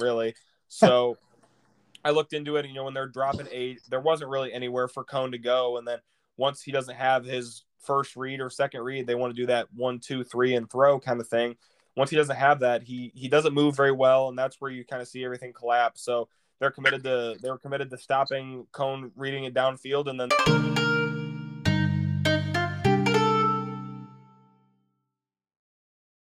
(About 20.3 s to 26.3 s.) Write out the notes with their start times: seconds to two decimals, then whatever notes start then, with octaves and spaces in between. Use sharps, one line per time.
20.31 D5
20.39 C5
20.46 C3 D#3 A3 D4 A#4
20.76 A#4
21.65 G2 D3 G3 D#4
22.25 D#4
22.54 F4
22.85 C3 G3 D4 G4
23.06 A#4
23.14 A4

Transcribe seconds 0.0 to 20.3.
Really? So. I looked into it, and, you know, when they're dropping eight, there wasn't really anywhere for Coan to go. And then once he doesn't have his first read or second read, they want to do that one, two, three, and throw kind of thing. Once he doesn't have that, he he doesn't move very well, and that's where you kind of see everything collapse. So they're committed to they were committed to stopping Coan reading it downfield, and then